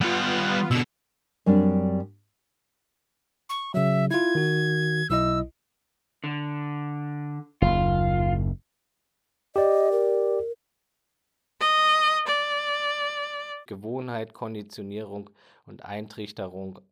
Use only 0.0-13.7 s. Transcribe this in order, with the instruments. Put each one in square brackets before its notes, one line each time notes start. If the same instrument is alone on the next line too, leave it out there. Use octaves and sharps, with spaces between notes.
[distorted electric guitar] G3 F#5 [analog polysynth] B3 F4
[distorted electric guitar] B2 D3 [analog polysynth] E6
[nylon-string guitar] F#2 G3 C4 D4
[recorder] C#6
[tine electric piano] C#3 F#3 [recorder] E5
[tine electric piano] E4 F4 [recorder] G#6
[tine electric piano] D#3 F#4
[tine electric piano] B1 E4 D#5 [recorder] E6
[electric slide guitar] D3
[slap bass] F#1 D#2 [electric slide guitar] F4
[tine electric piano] G4 D5 [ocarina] D#5
[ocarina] A#4
[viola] D#5
D5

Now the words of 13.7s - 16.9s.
Gewohnheit, Konditionierung und Eintrichterung